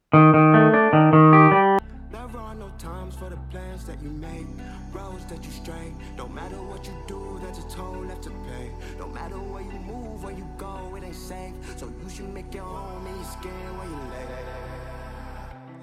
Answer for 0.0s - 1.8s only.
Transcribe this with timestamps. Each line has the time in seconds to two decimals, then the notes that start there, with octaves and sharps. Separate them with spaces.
0.13 D#3
0.34 D#3
0.54 A3
0.74 D4
0.93 D#3
1.13 D#3
1.33 G4
1.52 G3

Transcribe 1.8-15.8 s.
There are no times for the plans that you make, roads that you stray. No matter what you do, there's a toll left to pay. No matter where you move, where you go, it ain't safe. So you should make your home in your skin where you lay.